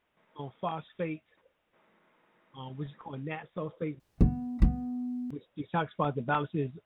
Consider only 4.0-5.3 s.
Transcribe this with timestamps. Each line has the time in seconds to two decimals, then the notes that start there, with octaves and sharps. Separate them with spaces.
4.21 B3
4.62 B3